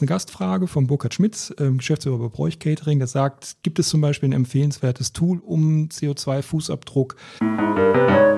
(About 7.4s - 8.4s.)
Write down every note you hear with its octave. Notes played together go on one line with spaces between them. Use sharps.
A2 E4
G#2 E4
G2 A#4
C3 B4
G2
G#2 C#5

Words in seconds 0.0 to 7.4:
eine Gastfrage von Burkhard Schmitz, ähm, Geschäftsführer bei Bräuch Catering, der sagt, gibt es zum Beispiel ein empfehlenswertes Tool, um CO2-Fußabdruck